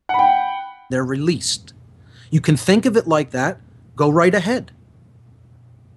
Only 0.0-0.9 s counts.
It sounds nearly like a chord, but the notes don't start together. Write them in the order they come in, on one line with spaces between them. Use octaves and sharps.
F#5 B5 G5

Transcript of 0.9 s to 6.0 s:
they're released. You can think of it like that. Go right ahead.